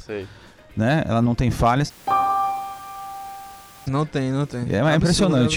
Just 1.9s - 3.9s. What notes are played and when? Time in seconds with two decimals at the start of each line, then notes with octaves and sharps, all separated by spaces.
2.07 G5 D6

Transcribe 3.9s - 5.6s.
Não tem, não tem. É, é impressionante.